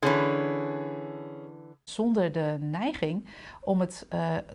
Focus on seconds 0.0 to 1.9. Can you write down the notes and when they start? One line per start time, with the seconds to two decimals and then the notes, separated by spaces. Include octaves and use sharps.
0.03 D3 E3 C#4 G#4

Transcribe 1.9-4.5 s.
Zonder de neiging om het uh,